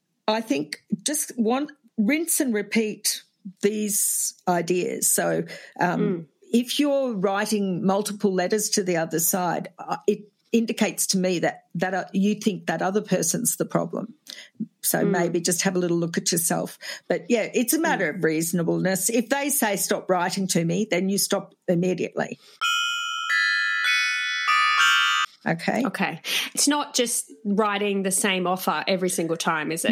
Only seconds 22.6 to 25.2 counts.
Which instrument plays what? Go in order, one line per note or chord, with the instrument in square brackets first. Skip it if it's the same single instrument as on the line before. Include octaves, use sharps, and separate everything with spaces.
[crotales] E6 F6 D#7 F#7 G7
G#6 A6 B6
F#6 B6 C#7 D#7
D6 D#6 A6 D7
C#6 E6 F6 G6 F7 F#7